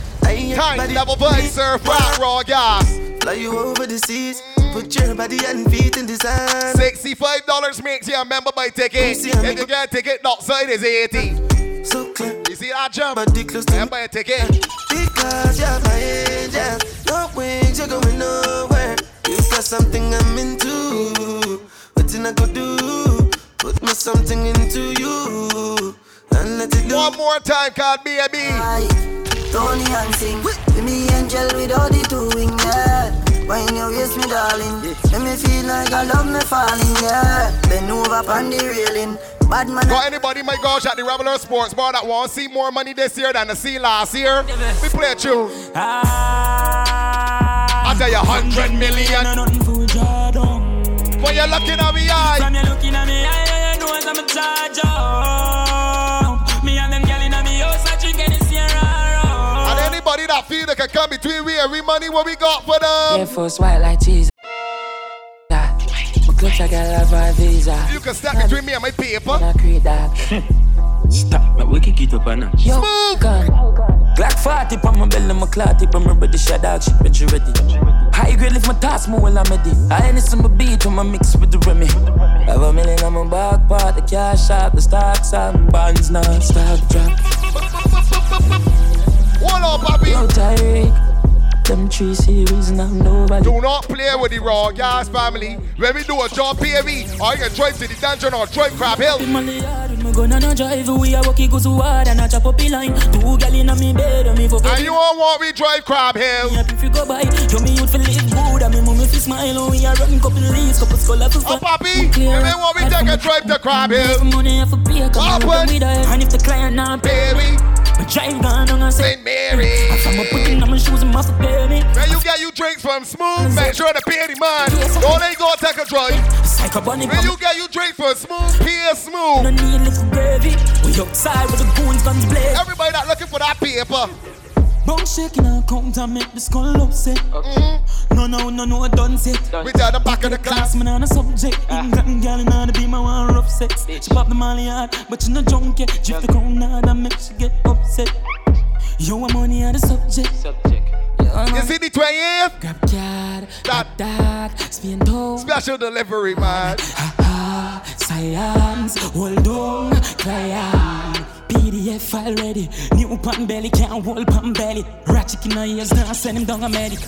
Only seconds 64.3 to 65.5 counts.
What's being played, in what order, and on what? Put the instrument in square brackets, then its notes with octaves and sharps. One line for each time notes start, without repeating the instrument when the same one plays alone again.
[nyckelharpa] A#4 E5 [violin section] F5